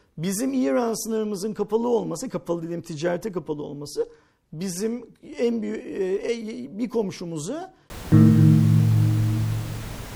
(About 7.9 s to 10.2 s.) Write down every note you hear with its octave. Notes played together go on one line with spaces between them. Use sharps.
A2 D#3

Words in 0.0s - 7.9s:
Bizim İran sınırımızın kapalı olması, kapalı dediğim ticarete kapalı olması bizim en büyük e, bir komşumuza